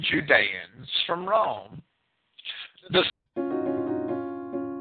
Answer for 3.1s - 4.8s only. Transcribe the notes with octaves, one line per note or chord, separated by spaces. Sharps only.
C#4 F4
D#4 F#4
C#4 F4
F4
D#4 F#4
C#4 F4
C#4 F4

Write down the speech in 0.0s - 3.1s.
Judeans from Rome. The